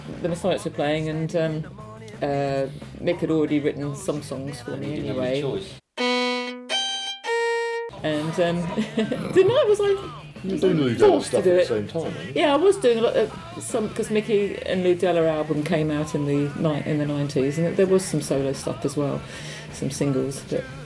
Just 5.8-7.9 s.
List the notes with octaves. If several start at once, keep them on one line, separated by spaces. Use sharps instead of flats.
B3
G5
A#4